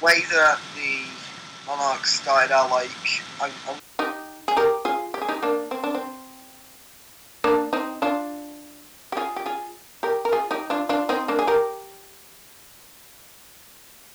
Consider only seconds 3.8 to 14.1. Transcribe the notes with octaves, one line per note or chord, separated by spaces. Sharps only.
D#4 G4
G#4
G4 A#4
F4 G#4
G4
G#4
D#4 G4
A#3 D4
C4
D4
C4
A#3 D4
C4 D#4
D4 F4
G4
F4 G#4
G4
F4 G#4
G4 A#4
A#4
F4 G#4
D#4 G4
D4 F4
D4 F4
C4 D#4
A#3 D4
G#4
G4 A#4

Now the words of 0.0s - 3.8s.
way that the Monarch started out, like I, I